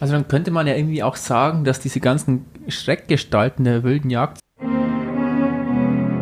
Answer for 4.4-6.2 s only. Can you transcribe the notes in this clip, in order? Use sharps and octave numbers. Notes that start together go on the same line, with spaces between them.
E2 C3 D#3 A#3 C4
B3 C#4
F2 C3 F3 G#3 B3 C#4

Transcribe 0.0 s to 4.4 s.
Also dann könnte man ja irgendwie auch sagen, dass diese ganzen Schreckgestalten der wilden Jagd